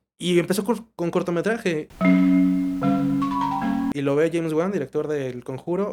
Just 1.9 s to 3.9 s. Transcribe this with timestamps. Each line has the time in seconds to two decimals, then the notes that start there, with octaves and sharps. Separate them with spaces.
2.01 F#3 C#4
2.82 D3 G3 C#4
3.22 C#6
3.31 B5
3.41 A#5
3.51 G5
3.62 G3 A#3 C#4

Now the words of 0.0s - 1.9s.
Y empezó con cortometraje.